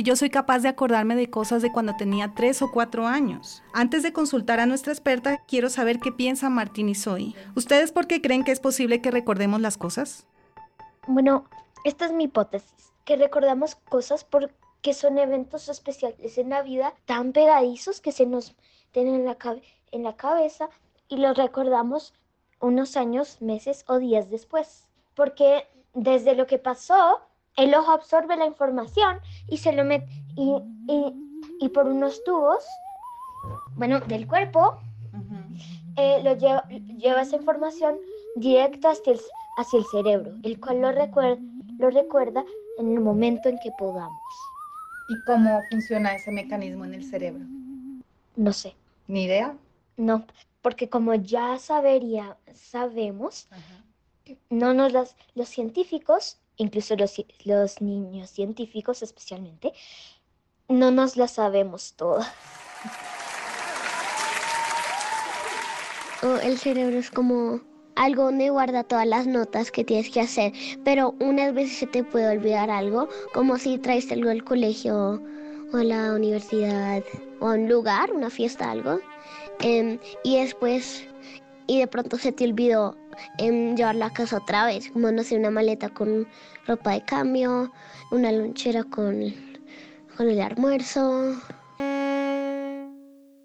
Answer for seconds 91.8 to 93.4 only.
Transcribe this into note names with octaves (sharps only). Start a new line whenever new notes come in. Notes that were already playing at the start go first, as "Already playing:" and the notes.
Already playing: C#4